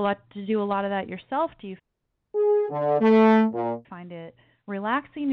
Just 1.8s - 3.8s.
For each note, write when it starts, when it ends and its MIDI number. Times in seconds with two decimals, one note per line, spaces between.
2.35 2.69 68
2.70 2.97 50
3.00 3.44 57
3.54 3.72 46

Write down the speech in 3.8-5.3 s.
find it relaxing